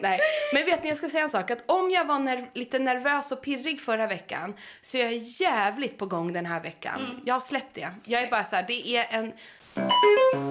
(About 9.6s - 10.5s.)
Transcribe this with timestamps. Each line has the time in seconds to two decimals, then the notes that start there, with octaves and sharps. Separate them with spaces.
9.77 C2
9.91 B5
10.03 G#4
10.17 C5
10.33 C#3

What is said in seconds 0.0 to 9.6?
Nej. Men vet ni, jag ska säga en sak. Att om jag var ner- lite nervös och pirrig förra veckan så är jag jävligt på gång den här veckan. Mm. Jag har släppt det. Jag är bara så här, det är en...